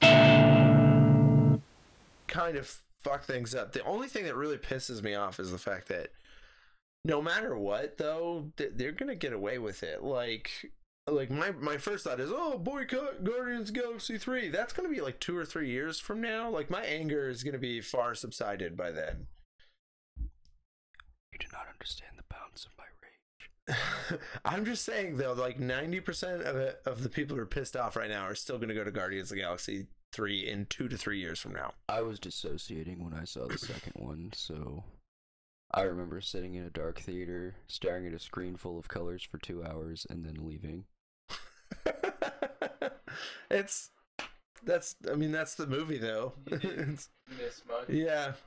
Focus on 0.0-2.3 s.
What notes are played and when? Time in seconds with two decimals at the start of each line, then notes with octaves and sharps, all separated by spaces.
0.02 C#2 A#2 D3 E5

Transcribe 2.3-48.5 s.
kind of fuck things up. The only thing that really pisses me off is the fact that no matter what, though, th- they're gonna get away with it. Like, like my my first thought is, oh, boycott Guardians Galaxy three. That's gonna be like two or three years from now. Like my anger is gonna be far subsided by then. You do not understand the bounds of my rage. I'm just saying though, like 90% of it, of the people who are pissed off right now are still going to go to Guardians of the Galaxy 3 in 2 to 3 years from now. I was dissociating when I saw the second one, so I remember sitting in a dark theater, staring at a screen full of colors for two hours, and then leaving. it's that's I mean that's the movie though. You did. It's- Miss Mug. yeah.